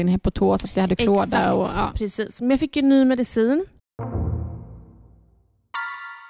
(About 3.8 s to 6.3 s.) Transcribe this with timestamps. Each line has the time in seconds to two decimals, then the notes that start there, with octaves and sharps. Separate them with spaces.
3.99 A#2 A#3 C4
4.12 A#1 E2 G2 A#2
5.74 A#5 B5 C#6 F6 A6 B6